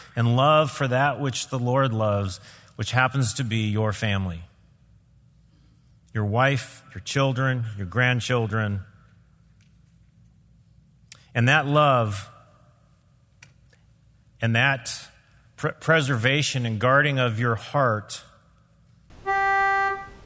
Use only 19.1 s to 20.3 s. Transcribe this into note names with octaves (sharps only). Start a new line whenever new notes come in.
G4